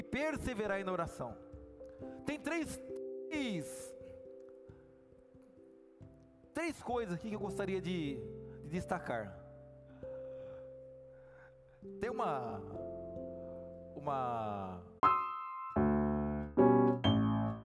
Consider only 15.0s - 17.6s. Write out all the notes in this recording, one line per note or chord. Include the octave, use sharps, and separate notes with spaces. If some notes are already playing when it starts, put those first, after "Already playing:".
C6 D#6 E6
D2
B2 G3 C#4
A1 G7